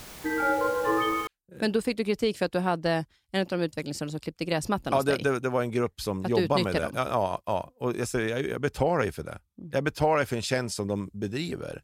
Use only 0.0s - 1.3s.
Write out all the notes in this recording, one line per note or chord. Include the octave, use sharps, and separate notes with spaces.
D#4 A#4 G6 B6
C#5 G#5 F6
B4 C6
E4 A4 C6 A6
D#6 A6 C#7 G7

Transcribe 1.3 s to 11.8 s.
Men då fick du kritik för att du hade en av de utvecklingsstörda som klippte gräsmattan Ja, hos det, dig. det, det var en grupp som Att jobbar med det. dem. Ja, ja, ja. Och jag, säger, jag, betalar ju för det. Mm. Jag betalar för en tjänst som de bedriver.